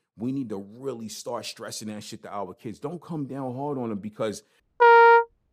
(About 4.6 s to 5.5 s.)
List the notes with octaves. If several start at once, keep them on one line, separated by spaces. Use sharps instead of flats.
A#4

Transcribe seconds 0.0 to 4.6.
we need to really start stressing that shit to our kids. Don't come down hard on them because